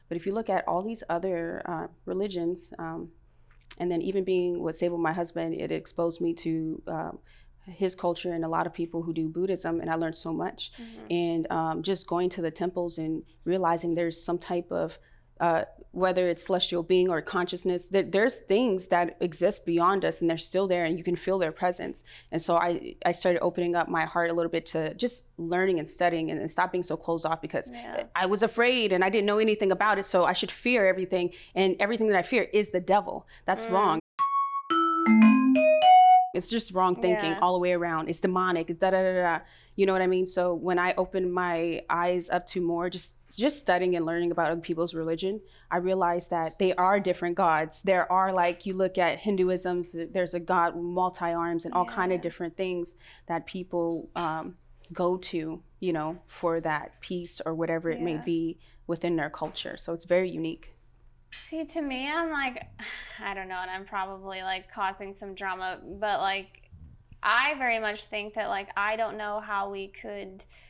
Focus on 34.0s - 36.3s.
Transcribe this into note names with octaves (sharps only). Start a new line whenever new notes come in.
C#6
E4
A3
C4
D#5
F#5